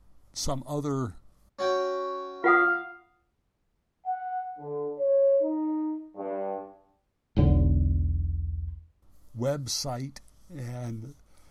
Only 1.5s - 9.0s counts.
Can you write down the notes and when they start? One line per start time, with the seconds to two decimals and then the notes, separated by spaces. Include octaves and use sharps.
1.59 C#4 F#4 G5
2.44 F4 F5 F#5 D#6
4.06 F#5
4.58 D3
4.99 C#5
5.42 D#4
6.16 G2
7.37 E1 B1 D3